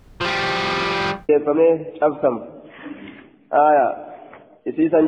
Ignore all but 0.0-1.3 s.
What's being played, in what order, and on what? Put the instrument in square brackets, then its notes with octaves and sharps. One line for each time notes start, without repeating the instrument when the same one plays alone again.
[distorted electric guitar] F3 G3